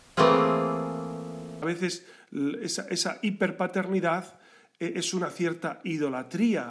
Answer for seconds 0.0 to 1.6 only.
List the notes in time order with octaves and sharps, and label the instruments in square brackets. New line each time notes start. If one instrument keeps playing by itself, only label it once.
[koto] E3 A3 A#3 C4 F4 G#4